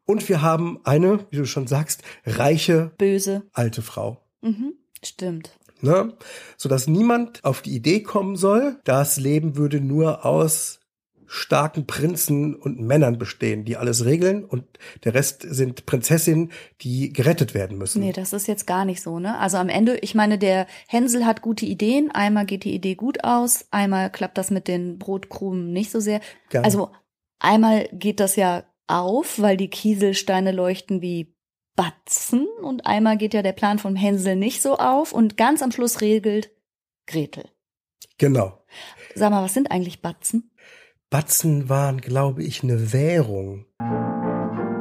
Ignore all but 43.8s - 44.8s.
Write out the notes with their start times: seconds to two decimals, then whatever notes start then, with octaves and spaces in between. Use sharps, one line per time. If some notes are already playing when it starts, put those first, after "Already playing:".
Already playing: A#2
43.89 F3 A3 D4
44.06 A#2
44.23 F3 A3 D4
44.40 A2
44.57 G3 A#3 F4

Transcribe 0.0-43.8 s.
Und wir haben eine, wie du schon sagst, reiche, böse, alte Frau. Mhm. Stimmt. Ne? Sodass niemand auf die Idee kommen soll, das Leben würde nur aus starken Prinzen und Männern bestehen, die alles regeln und der Rest sind Prinzessinnen, die gerettet werden müssen. Nee, das ist jetzt gar nicht so, ne? Also am Ende, ich meine, der Hänsel hat gute Ideen, einmal geht die Idee gut aus, einmal klappt das mit den Brotkrumen nicht so sehr. Gerne. Also einmal geht das ja auf, weil die Kieselsteine leuchten wie Batzen und einmal geht ja der Plan vom Hänsel nicht so auf und ganz am Schluss regelt Gretel. Genau. Sag mal, was sind eigentlich Batzen? Batzen waren, glaube ich, eine Währung.